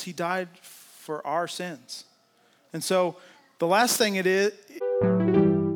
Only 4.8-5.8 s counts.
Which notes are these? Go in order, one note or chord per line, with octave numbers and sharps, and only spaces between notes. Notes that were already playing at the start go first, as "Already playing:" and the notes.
Already playing: G4 B4
A2 F#3
E4
F#4
G2 E3 G3 E4 G4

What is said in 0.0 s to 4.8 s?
He died for our sins. And so the last thing it is